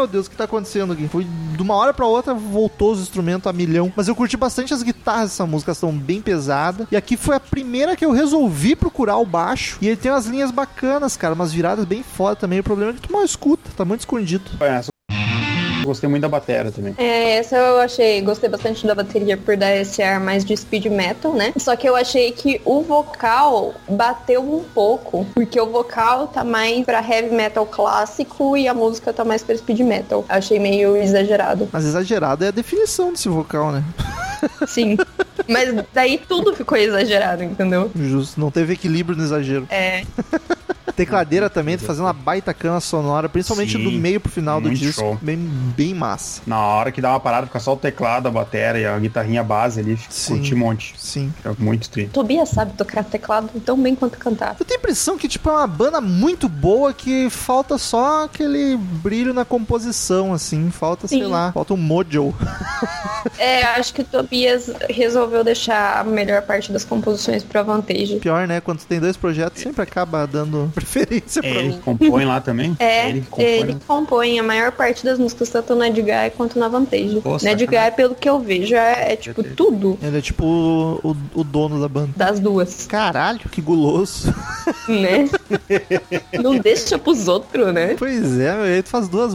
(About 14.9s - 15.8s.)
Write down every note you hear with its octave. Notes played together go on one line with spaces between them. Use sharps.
G#2
A#2
D4
F3
E2